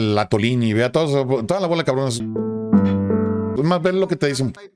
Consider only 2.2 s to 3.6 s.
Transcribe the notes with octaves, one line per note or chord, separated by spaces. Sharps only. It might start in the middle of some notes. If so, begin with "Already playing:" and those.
Already playing: A2
A3
G2
A3